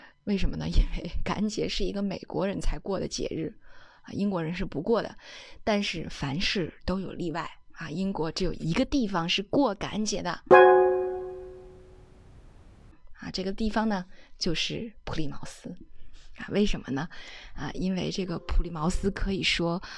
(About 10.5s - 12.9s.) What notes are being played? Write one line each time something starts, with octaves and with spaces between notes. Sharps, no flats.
F#4 C5 G#5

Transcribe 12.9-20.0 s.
啊，这个地方呢就是普利茅斯啊。为什么呢？啊，因为这个普利茅斯可以说